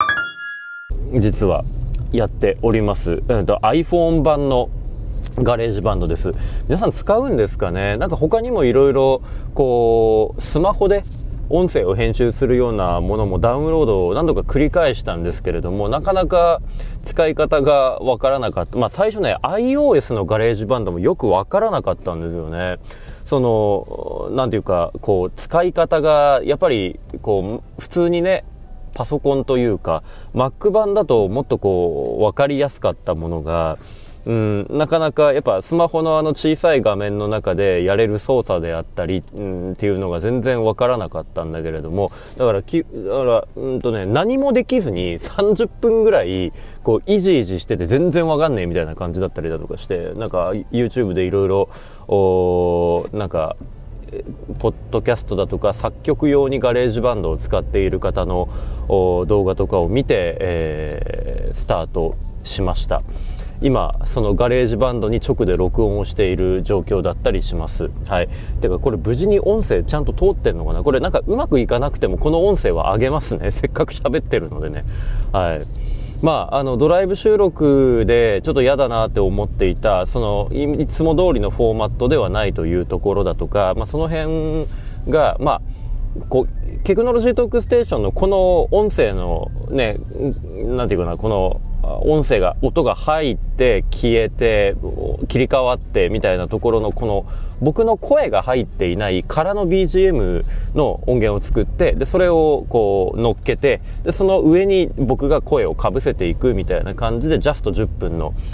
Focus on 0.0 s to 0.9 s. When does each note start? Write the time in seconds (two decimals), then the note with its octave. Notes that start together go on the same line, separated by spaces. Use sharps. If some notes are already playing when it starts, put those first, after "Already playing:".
0.01 D6
0.09 G#6
0.17 F6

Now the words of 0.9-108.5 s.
実は やっております、えーと、iPhone 版の GarageBand です。皆さん使うんですかね？なんか他にもいろいろこうスマホで音声を編集するようなものもダウンロードを何度か繰り返したんですけれども、なかなか使い方がわからなかった。まあ最初ね、iOS のガレージバンドもよくわからなかったんですよね。その、なんていうか、こう、使い方が、やっぱり、こう、普通にね、パソコンというか、Mac 版だともっとこう、わかりやすかったものが、うん、なかなかやっぱスマホのあの小さい画面の中でやれる操作であったり、うん、っていうのが全然わからなかったんだけれども、だからき、だから、うんとね、何もできずに30分ぐらい、こう、いじいじしてて全然わかんねえみたいな感じだったりだとかして、なんか YouTube でいろいろ、なんか、ポッドキャストだとか作曲用に GarageBand を使っている方の 動画とかを見て、えー、スタートしました。今その GarageBand に直で録音をしている状況だったりします。はい。てかこれ無事に音声ちゃんと通ってんのかな？これなんかうまくいかなくてもこの音声は上げますね。せっかく喋ってるのでね。はい。まあ、あの、ドライブ収録でちょっと嫌だなって思っていた、その、いつも通りのフォーマットではないというところだとか、まあ、その辺が、まあ、こう、テクノロジートークステーションのこの音声のね、なんていうかな、この音声が、音が入って消えて切り替わってみたいなところのこの 僕の声が入っていない空の BGM の音源を作って、で、それをこう乗っけて、で、その上に僕が声をかぶせていくみたいな感じでジャスト10分の、